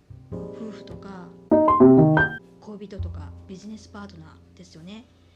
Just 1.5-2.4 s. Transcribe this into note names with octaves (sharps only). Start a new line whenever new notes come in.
D#4
C6
C3
D#3
G6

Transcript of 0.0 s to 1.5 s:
夫婦とか